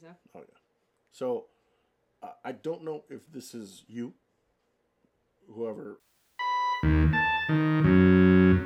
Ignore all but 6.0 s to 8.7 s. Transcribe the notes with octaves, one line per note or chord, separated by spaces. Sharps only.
B5
D#2
A5
D#3
F#2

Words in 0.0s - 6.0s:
so? Oh yeah. So uh, I don't know if this is you. Whoever